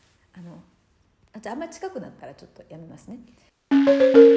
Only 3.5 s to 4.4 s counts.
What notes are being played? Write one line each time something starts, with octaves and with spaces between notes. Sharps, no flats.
C#4
C#5
C5
C#4 A#4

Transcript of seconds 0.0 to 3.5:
あのあじゃあんまり近くなったらちょっとやめますね。